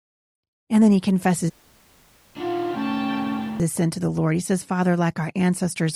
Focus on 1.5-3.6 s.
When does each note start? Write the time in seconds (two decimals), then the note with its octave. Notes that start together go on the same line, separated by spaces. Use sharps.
2.37 D4 D#4 F4 F#5
2.73 C3 D#3 A3 C#4 G5 A5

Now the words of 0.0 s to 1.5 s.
And then he confesses